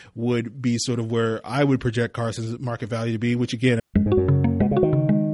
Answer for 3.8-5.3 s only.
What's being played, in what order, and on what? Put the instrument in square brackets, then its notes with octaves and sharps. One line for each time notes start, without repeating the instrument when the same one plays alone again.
[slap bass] F#2 [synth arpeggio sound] G#3
[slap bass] G#2
[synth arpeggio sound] F#4
[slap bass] F#2
[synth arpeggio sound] C#3
A#3
[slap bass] B2 [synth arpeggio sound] G#3
[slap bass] C#3
[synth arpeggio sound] F#4
[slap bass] D#3
[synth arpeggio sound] C#3
G#3